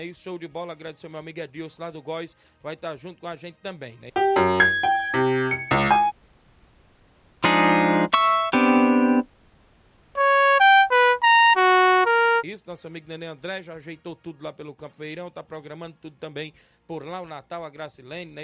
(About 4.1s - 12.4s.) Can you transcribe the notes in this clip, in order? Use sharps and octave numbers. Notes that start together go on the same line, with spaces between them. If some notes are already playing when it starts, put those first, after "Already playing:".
G4
F#2
G#6
G5
C3
C#7
C#2
G#5
F3 G#3 D4 D#4 G#4
E5 C#6 E6
B3 C4 D4 G4
C#5
G5
B4
A#5
F#4
A#4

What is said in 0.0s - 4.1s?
Isso, show de bola. Agradecer meu amigo Edilson lá do Góis, vai estar junto com a gente também, né?